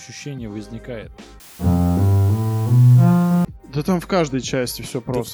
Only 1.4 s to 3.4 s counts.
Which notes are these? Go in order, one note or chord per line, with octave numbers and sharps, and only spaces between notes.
F2
G2
A2
B2
F3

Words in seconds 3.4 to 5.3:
Да там в каждой части все Да в просто.